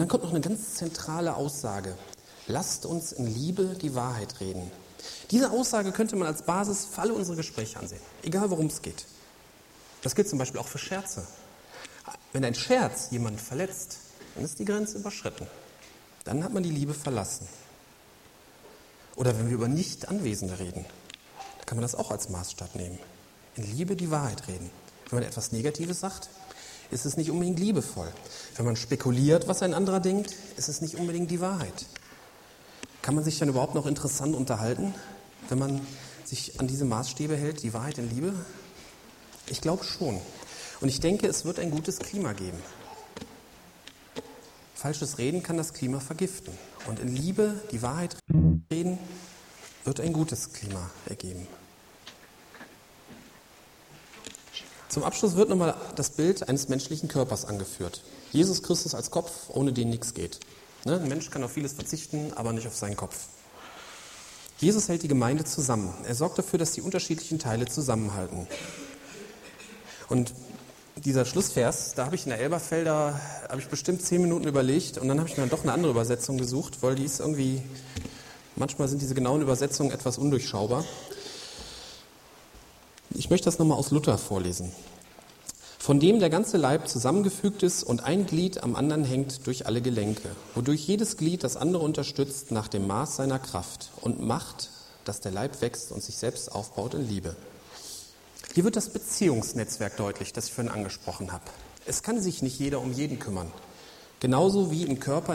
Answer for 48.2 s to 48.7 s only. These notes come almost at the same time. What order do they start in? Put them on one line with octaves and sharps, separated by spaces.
E3 D#3 E2